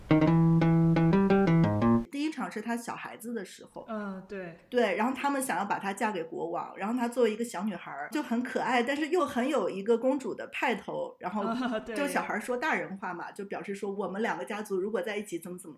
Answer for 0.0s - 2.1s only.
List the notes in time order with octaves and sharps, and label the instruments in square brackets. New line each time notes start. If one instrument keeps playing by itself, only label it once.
[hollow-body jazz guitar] D#3
D#3
E3
E3
E3
G3
G3
E3
G#2
A#2